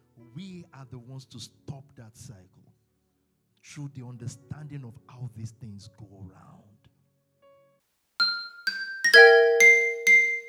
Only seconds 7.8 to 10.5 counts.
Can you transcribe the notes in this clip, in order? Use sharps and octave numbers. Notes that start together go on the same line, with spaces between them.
F6
G6
A#6
A#4 E5 G5 G#6
C7
C7